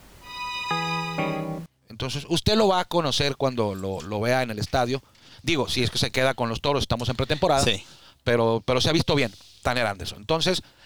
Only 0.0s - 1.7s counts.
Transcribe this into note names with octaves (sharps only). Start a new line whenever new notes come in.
B5 D#6
E3 G#4
D#3 G3 C#4